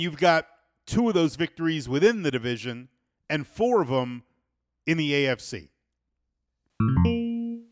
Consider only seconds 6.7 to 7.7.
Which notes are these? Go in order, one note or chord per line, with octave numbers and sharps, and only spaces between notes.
A2
C3
F2
A#3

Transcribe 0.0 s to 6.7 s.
you've got two of those victories within the division and four of them in the AFC.